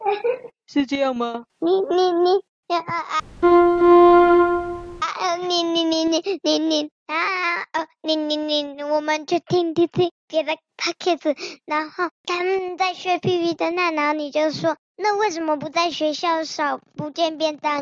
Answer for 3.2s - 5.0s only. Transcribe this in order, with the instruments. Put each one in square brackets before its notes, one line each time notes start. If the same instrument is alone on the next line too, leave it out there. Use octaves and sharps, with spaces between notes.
[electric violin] F4
F4